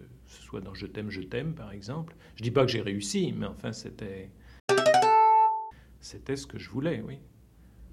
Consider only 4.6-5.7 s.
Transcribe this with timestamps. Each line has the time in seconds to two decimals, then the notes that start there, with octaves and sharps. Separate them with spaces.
4.69 G4
4.77 E5
4.86 D#5
4.94 F#5
5.02 A4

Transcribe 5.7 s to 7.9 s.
c'était ce que je voulais, oui.